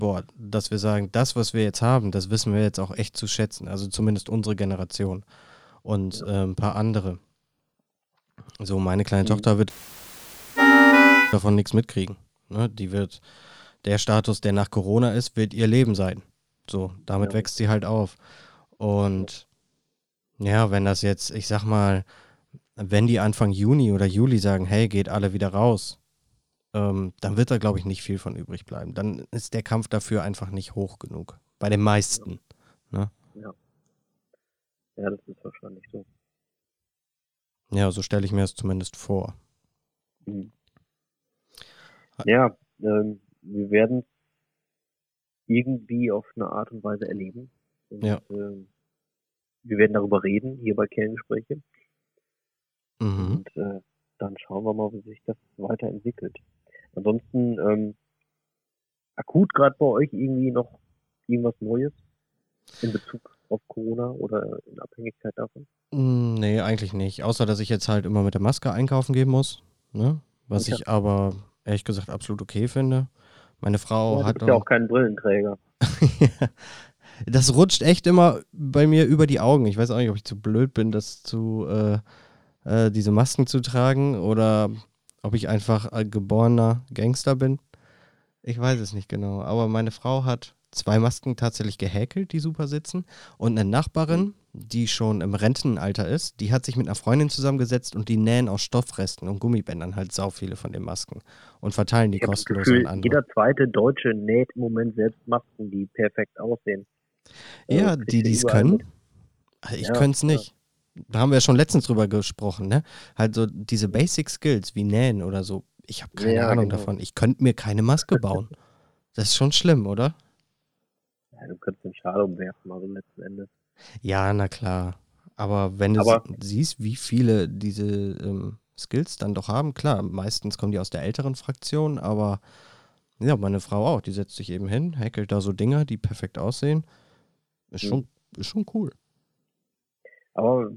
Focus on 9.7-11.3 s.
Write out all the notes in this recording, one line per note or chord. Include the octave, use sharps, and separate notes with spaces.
G3 C4 C#4 A#4
B4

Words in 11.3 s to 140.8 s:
davon nichts mitkriegen. Ne? Die wird, der Status, der nach Corona ist, wird ihr Leben sein. So, damit Ja. wächst sie halt auf. Und ja, wenn das jetzt, ich sag mal, wenn die Anfang Juni oder Juli sagen, hey, geht alle wieder raus, ähm, dann wird da, glaube ich, nicht viel von übrig bleiben. Dann ist der Kampf dafür einfach nicht hoch genug. Bei den meisten. Ne? Ja, das ist wahrscheinlich so. Ja, so stelle ich mir es zumindest vor. Mhm. Ja, ähm, wir werden irgendwie auf eine Art und Weise erleben. Und, Ja. ähm, wir werden darüber reden, hier bei Kerngespräche. Mhm. Und äh, dann schauen wir mal, wie sich das weiterentwickelt. Ansonsten ähm, akut gerade bei euch irgendwie noch irgendwas Neues in Bezug auf Corona oder in Abhängigkeit davon? Mm, Nee, eigentlich nicht. Außer, dass ich jetzt halt immer mit der Maske einkaufen gehen muss. Ne? Was Ja. ich aber ehrlich gesagt absolut okay finde. Meine Frau ja, du hat bist ja auch- auch kein Brillenträger. das rutscht echt immer bei mir über die Augen. Ich weiß auch nicht, ob ich zu blöd bin, das zu, äh, äh, diese Masken zu tragen oder ob ich einfach ein geborener Gangster bin. Ich weiß es nicht genau. Aber meine Frau hat zwei Masken tatsächlich gehäkelt, die super sitzen. Und eine Nachbarin, die schon im Rentenalter ist, die hat sich mit einer Freundin zusammengesetzt und die nähen aus Stoffresten und Gummibändern halt sau viele von den Masken und verteilen die Ich kostenlos Gefühl, an andere. jeder zweite Deutsche näht im Moment selbst Masken, die perfekt aussehen. Ja, Äh, die, die es können. mit. Ich Ja, könnte es nicht. Da haben wir ja schon letztens drüber gesprochen, ne? Halt so diese Basic Skills wie Nähen oder so. Ich habe keine Ja, Ahnung genau. davon. Ich könnte mir keine Maske bauen. Das ist schon schlimm, oder? Ja, du könntest den Schal umwerfen, also letzten Endes. Ja, na klar. Aber wenn du Aber- siehst, wie viele diese ähm, Skills dann doch haben, klar, meistens kommen die aus der älteren Fraktion, aber ja, meine Frau auch, die setzt sich eben hin, häkelt da so Dinger, die perfekt aussehen. Ist Mhm. schon, ist schon cool. Aber